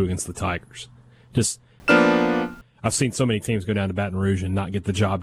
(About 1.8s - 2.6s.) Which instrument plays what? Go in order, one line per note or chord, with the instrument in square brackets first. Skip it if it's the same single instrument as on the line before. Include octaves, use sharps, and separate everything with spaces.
[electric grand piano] F3 A#3 B3 D4 F6 E7